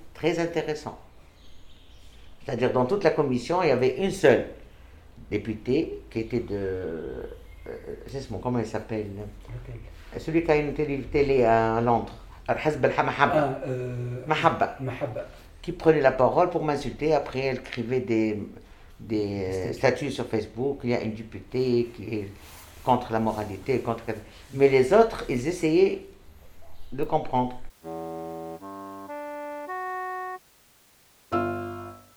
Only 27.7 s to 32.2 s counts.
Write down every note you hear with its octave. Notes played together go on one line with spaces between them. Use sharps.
E2
G2
D4
F#4
G1 F4 E6